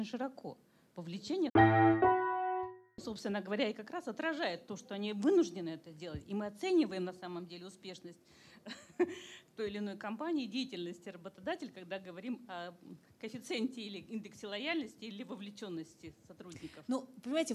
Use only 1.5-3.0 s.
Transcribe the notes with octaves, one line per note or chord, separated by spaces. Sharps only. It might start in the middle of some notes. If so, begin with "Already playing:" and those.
A2 E4 G5 A#6
F#4 B5